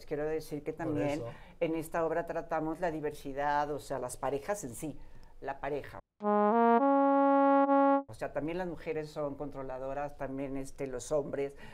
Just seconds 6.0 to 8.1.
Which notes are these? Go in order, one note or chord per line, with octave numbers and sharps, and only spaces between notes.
G#3
A#3
C#4
C#4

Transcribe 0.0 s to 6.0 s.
Quiero decir que también en esta obra tratamos la diversidad, o sea, las parejas en sí, la pareja.